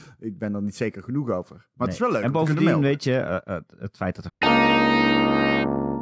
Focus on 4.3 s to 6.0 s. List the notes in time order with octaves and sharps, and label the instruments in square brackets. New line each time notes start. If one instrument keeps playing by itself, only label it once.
[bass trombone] C#2 [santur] A#3 D4 A5 [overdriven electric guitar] D#4